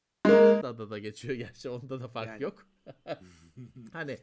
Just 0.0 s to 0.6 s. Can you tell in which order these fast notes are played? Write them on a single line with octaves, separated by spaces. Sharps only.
G#3 A#3 A#4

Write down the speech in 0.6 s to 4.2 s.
de adada geçiyor gerçi onda da fark yani. yok. hani